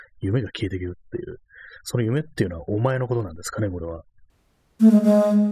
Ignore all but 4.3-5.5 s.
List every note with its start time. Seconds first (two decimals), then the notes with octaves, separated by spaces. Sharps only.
4.80 A3
4.91 G#3
5.02 G#3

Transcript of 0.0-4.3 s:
夢が消えていくっていう、その夢っていうのはお前のことなんですかね、これは。